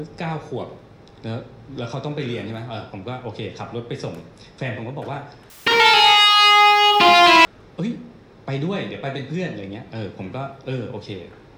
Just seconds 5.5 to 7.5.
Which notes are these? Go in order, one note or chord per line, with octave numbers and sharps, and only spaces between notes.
A#4
A4
G#4
F4
E4